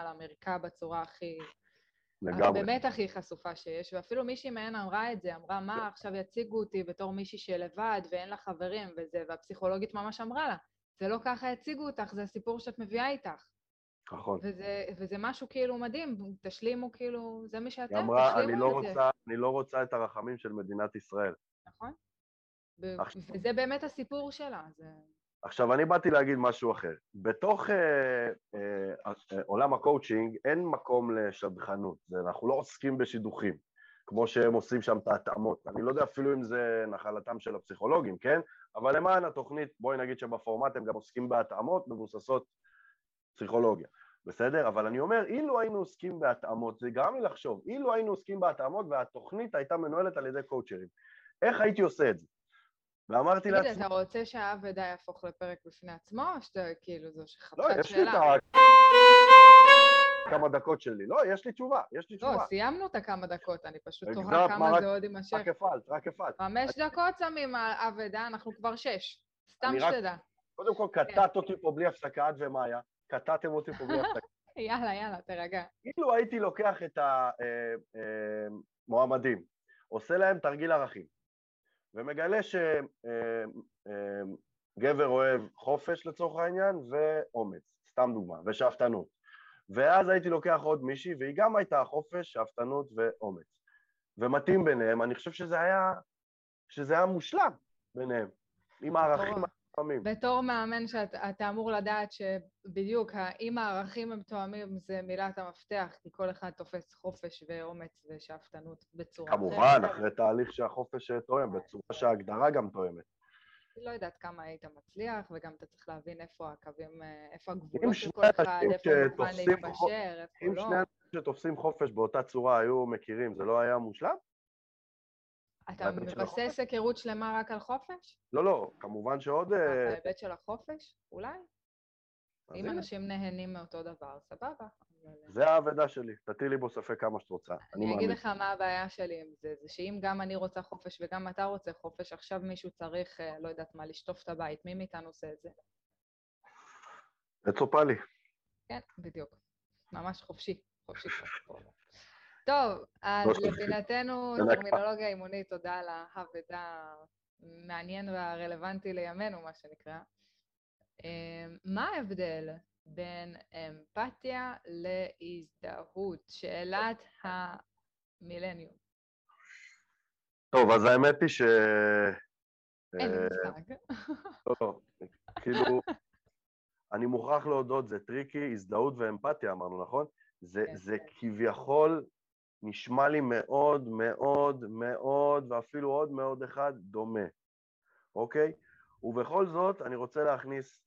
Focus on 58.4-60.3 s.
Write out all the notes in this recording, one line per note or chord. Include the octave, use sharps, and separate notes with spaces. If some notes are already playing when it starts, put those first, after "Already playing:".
C5
B4
C5
C#5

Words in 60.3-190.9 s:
הכמה דקות שלי. לא, יש לי תשובה, יש לי לא, תשובה. סיימנו את הכמה דקות, אני פשוט תוהה מה, כמה זה עוד יימשך. רק הפעלת, רק הפעלת. חמש דקות שמים אבדה, אנחנו כבר שש. סתם שתדע. קודם כל, קטעת אותי פה בלי הפסקה, את ומאיה. קטעתם אותי פה בלי הפסקה. יאללה, יאללה, תירגע. אילו הייתי לוקח את המועמדים, עושה להם תרגיל ערכים, ומגלה שגבר אוהב חופש לצורך העניין, ואומץ, סתם דוגמה, ושאפתנות. ואז הייתי לוקח עוד מישהי, והיא גם הייתה חופש, שאפתנות ואומץ. ומתאים ביניהם, אני חושב שזה היה, שזה היה מושלם ביניהם, עם הערכים המתואמים. בתור מאמן שאתה אתה אמור לדעת שבדיוק, אם הערכים הם תואמים, זה מילת המפתח, כי כל אחד תופס חופש ואומץ ושאפתנות בצורה כמובן. אחרי תהליך שהחופש תואם, בצורה שההגדרה גם תואמת. לא יודעת כמה היית מצליח, וגם אתה צריך להבין איפה הקווים, אה, איפה אם הגבולות של כל אחד, איפה מוכן להתפשר, איפה אם לא. שני אנשים שתופסים חופש באותה צורה היו מכירים, זה לא היה מושלם? אתה בהיבט מבסס היכרות שלמה רק על חופש? לא, לא, כמובן שעוד... רק אה, בהיבט של החופש? אולי. אם אנשים נהנים מאותו דבר, סבבה. אה, זה האבדה שלי, תטילי בו ספק כמה שאת רוצה. אני אגיד. לך מה הבעיה שלי עם זה, זה שאם גם אני רוצה חופש וגם אתה רוצה חופש, עכשיו מישהו צריך, אה, לא יודעת מה, לשטוף את הבית. מי מאיתנו עושה את זה? צופה לי. כן, בדיוק. ממש חופשי. חופשי. טוב, אז לא זה נקפא. טרמינולוגיה אימונית, תודה על האבדה מעניין והרלוונטי לימינו, מה שנקרא. אה, מה ההבדל בין אמפתיה להזדהות? שאלת המילניום. טוב, אז האמת היא ש... אין לי מושג. לא, כאילו, אני מוכרח להודות, זה tricky, הזדהות ואמפתיה אמרנו, נכון? זה, כן. זה כביכול נשמע לי מאוד מאוד מאוד, ואפילו עוד מאוד אחד, דומה, אוקיי? ובכל זאת, אני רוצה להכניס